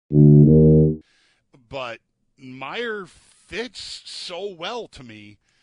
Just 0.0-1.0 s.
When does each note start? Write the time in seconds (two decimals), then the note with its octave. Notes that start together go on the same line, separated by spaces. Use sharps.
0.11 D2
0.45 D#2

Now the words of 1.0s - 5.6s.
But Meier fits so well to me